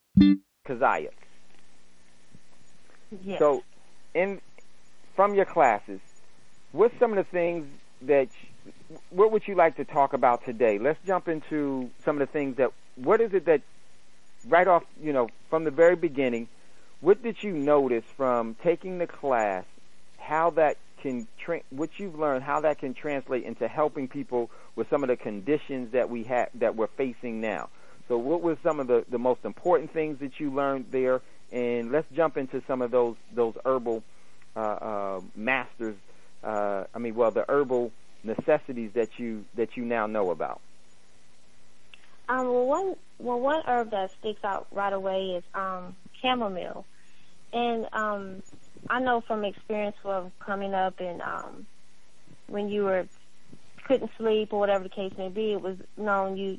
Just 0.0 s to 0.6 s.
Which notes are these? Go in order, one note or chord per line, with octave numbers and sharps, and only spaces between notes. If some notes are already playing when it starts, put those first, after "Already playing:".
G3 D4